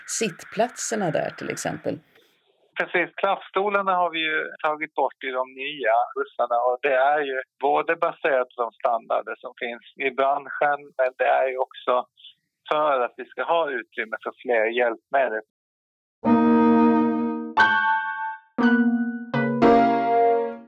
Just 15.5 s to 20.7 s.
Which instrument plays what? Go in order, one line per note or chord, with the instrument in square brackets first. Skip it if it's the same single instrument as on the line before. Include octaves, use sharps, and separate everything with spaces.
[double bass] A#3 D#4
[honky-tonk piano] A5 C#6 F#6 G6
[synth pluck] A#3 B3 F#6
C#3 A#3 B4
[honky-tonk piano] A#3 C#4 A#4 [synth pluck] E4 G4 [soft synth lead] F5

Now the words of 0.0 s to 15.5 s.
sittplatserna där till exempel. Precis, klaffstolarna har vi ju tagit bort i de nya bussarna och det är ju både baserat på de standarder som finns i branschen men det är ju också för att vi ska ha utrymme för fler hjälpmedel.